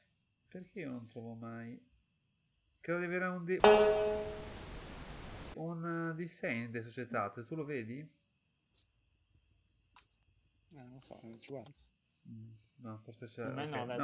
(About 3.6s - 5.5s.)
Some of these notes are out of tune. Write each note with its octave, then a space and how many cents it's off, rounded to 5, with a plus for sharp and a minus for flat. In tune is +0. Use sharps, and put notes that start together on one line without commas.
G#3 +30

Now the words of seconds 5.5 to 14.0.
un D6 delle Societate, tu lo vedi? Eh, non so, ci guardo. Mm, No, forse c'è... Secondo me no, adesso.